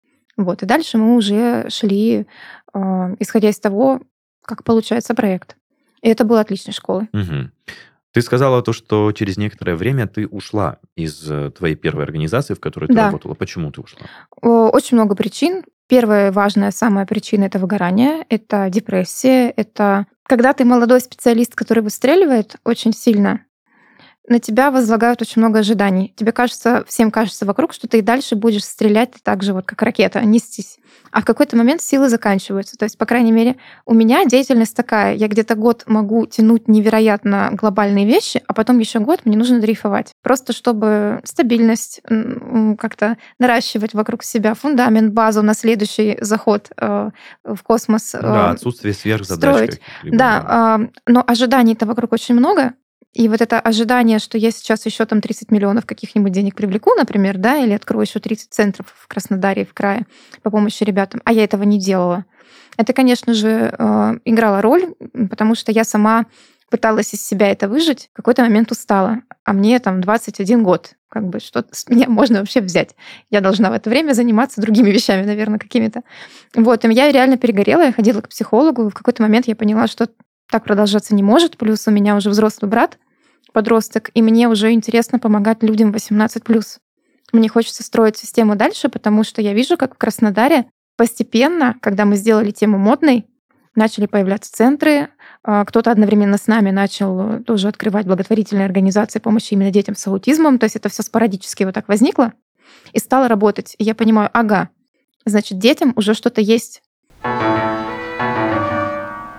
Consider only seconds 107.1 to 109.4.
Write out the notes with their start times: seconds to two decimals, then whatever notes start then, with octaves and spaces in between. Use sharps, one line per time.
107.24 B2 A4
107.40 A2
107.56 A2
107.88 B4
108.20 B2
108.35 A2
108.52 G#2 D5
108.70 G#2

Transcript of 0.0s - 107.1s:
Вот. И дальше мы уже шли, э, исходя из того, как получается проект. И это было отличной школой. Угу. Ты сказала то, что через некоторое время ты ушла из э, твоей первой организации, в которой ты да. работала. Почему ты ушла? Очень много причин. Первая важная, самая причина– это выгорание, это депрессия, это когда ты молодой специалист, который выстреливает очень сильно, на тебя возлагают очень много ожиданий. Тебе кажется, всем кажется вокруг, что ты и дальше будешь стрелять так же, вот как ракета, нестись. А в какой-то момент силы заканчиваются. То есть, по крайней мере, у меня деятельность такая. Я где-то год могу тянуть невероятно глобальные вещи, а потом еще год мне нужно дрейфовать. Просто чтобы стабильность как-то наращивать вокруг себя, фундамент, базу на следующий заход э, в космос. Э, да, отсутствие сверхзадач. Да, э, но ожиданий-то вокруг очень много, и вот это ожидание, что я сейчас еще там 30 миллионов каких-нибудь денег привлеку, например, да, или открою еще 30 центров в Краснодаре, в крае по помощи ребятам, а я этого не делала. Это, конечно же, э, играло роль, потому что я сама пыталась из себя это выжить, в какой-то момент устала. А мне там 21 год. Как бы что с меня можно вообще взять? Я должна в это время заниматься другими вещами, наверное, какими-то. Вот, и я реально перегорела, я ходила к психологу, в какой-то момент я поняла, что так продолжаться не может. Плюс у меня уже взрослый брат, подросток, и мне уже интересно помогать людям 18+. Мне хочется строить систему дальше, потому что я вижу, как в Краснодаре постепенно, когда мы сделали тему модной, начали появляться центры, а, кто-то одновременно с нами начал тоже открывать благотворительные организации помощи именно детям с аутизмом, то есть это все спорадически вот так возникло и стало работать. И я понимаю, ага, значит, детям уже что-то есть,